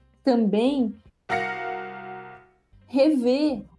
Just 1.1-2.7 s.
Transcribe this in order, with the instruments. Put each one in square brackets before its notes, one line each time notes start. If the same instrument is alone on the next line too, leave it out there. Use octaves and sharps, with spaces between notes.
[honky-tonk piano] C2 F#4 A#4 F5 A#6 C#7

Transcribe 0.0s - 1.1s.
também